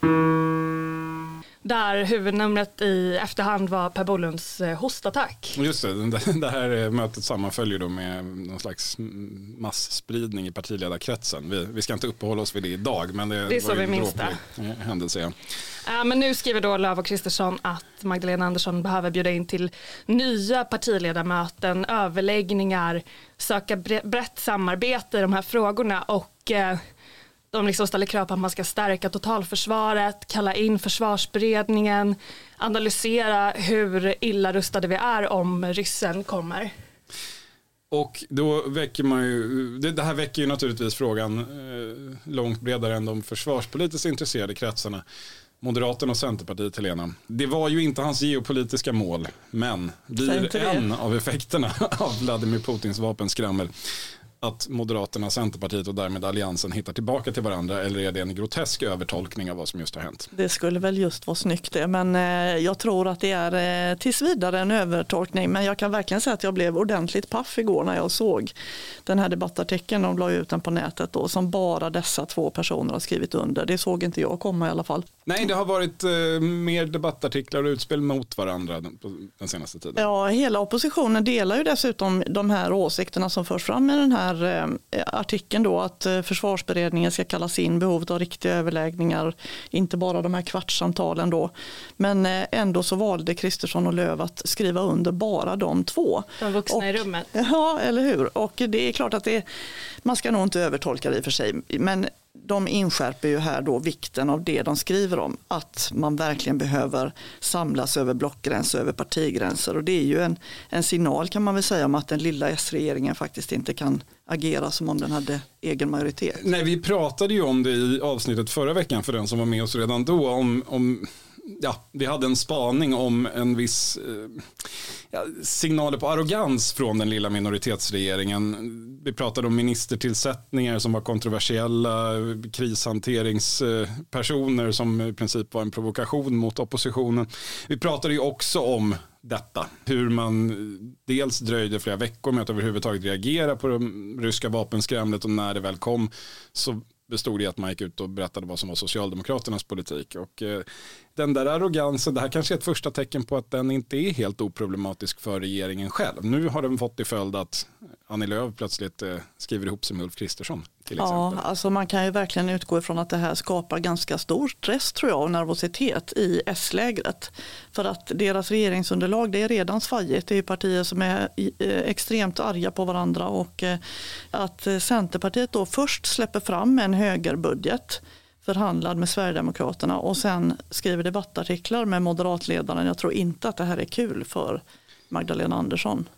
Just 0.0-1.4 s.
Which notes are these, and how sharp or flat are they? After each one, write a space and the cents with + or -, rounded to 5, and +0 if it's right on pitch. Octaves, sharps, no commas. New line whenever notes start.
E3 -45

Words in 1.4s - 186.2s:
där huvudnumret i efterhand var Per Bolunds eh, hostattack. Just det, det här eh, mötet sammanföljer då med någon slags massspridning i partiledarkretsen. Vi, vi ska inte uppehålla oss vid det idag men det, det är så vi minns det. händelse. Ja. Ja, men nu skriver då Löv och Kristersson att Magdalena Andersson behöver bjuda in till nya partiledarmöten, överläggningar, söka brett samarbete i de här frågorna och eh, de liksom ställer krav på att man ska stärka totalförsvaret, kalla in försvarsberedningen, analysera hur illa rustade vi är om ryssen kommer. Och då väcker man ju, det, här väcker ju naturligtvis frågan eh, långt bredare än de försvarspolitiskt intresserade kretsarna. Moderaterna och Centerpartiet, Helena. Det var ju inte hans geopolitiska mål, men blir en av effekterna av Vladimir Putins vapenskrammel att Moderaterna, Centerpartiet och därmed Alliansen hittar tillbaka till varandra eller är det en grotesk övertolkning av vad som just har hänt? Det skulle väl just vara snyggt det, men eh, jag tror att det är eh, tills vidare en övertolkning. Men jag kan verkligen säga att jag blev ordentligt paff igår när jag såg den här debattartikeln, de la ut den på nätet då, som bara dessa två personer har skrivit under. Det såg inte jag komma i alla fall. Nej, det har varit eh, mer debattartiklar och utspel mot varandra den, den senaste tiden. Ja, hela oppositionen delar ju dessutom de här åsikterna som förs fram i den här här eh, artikeln då att eh, försvarsberedningen ska kallas in, behovet av riktiga överläggningar, inte bara de här kvartssamtalen då. Men eh, ändå så valde Kristersson och Löv att skriva under bara de två. De vuxna och, i rummet. Ja, eller hur. Och det är klart att det, man ska nog inte övertolka det i och för sig. Men de inskärper ju här då vikten av det de skriver om. Att man verkligen behöver samlas över blockgränser, över partigränser. Och det är ju en, en signal kan man väl säga om att den lilla S-regeringen faktiskt inte kan agera som om den hade egen majoritet. Nej, vi pratade ju om det i avsnittet förra veckan för den som var med oss redan då. Om, om ja, vi hade en spaning om en viss eh, ja, signaler på arrogans från den lilla minoritetsregeringen. Vi pratade om ministertillsättningar som var kontroversiella, krishanteringspersoner som i princip var en provokation mot oppositionen. Vi pratade ju också om detta. Hur man dels dröjde flera veckor med att överhuvudtaget reagera på det ryska vapenskramlet och när det väl kom så bestod i att man gick ut och berättade vad som var Socialdemokraternas politik. Och eh, den där arrogansen, det här kanske är ett första tecken på att den inte är helt oproblematisk för regeringen själv. Nu har den fått till följd att Annie Lööf plötsligt eh, skriver ihop sig med Ulf Kristersson. Till ja, alltså man kan ju verkligen utgå ifrån att det här skapar ganska stor stress tror jag och nervositet i S-lägret. För att deras regeringsunderlag det är redan svajigt. Det är partier som är eh, extremt arga på varandra och eh, att Centerpartiet då först släpper fram en högerbudget förhandlad med Sverigedemokraterna och sen skriver debattartiklar med moderatledaren. Jag tror inte att det här är kul för Magdalena Andersson.